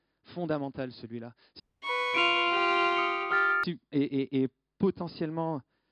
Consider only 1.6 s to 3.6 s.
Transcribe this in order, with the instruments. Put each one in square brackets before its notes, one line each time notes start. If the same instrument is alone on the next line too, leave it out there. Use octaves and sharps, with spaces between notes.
[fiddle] B4 C#6
[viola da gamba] F4 [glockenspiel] D7 D#7 F7
[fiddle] G4
[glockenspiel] D#6 C#7
[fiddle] G4 [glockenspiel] D#6 F6 A6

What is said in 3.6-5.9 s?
Et, potentiellement,